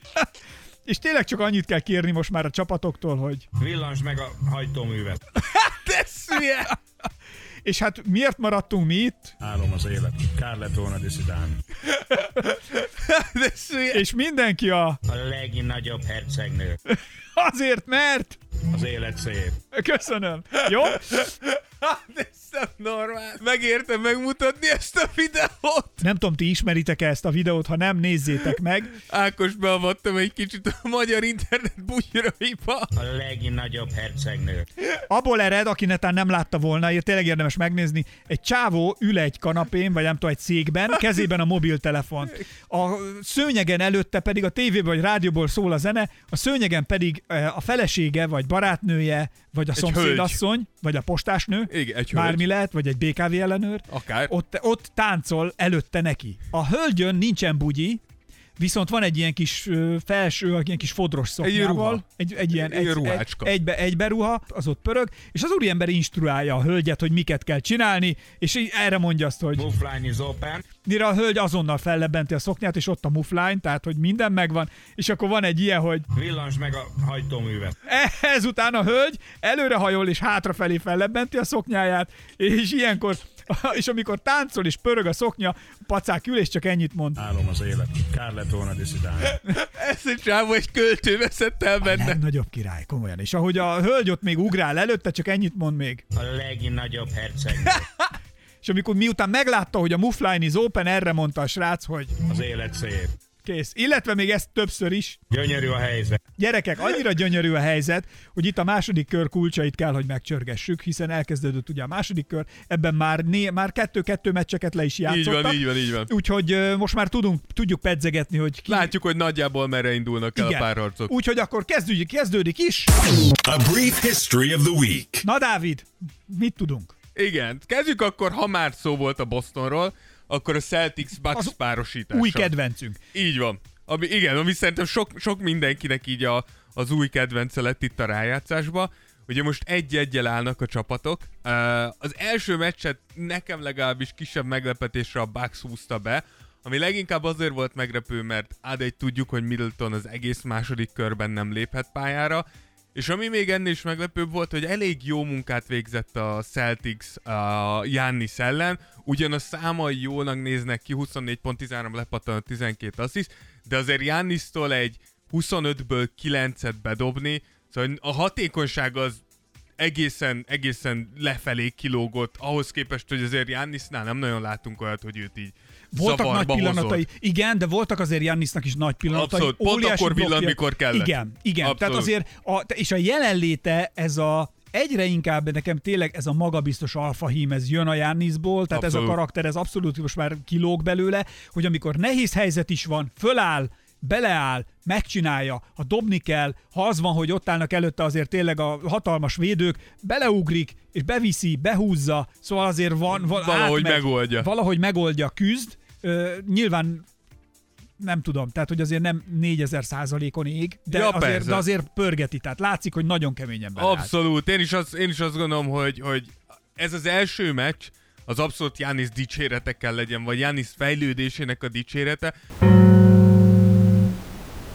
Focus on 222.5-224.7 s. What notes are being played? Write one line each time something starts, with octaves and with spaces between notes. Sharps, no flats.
G#2 F#3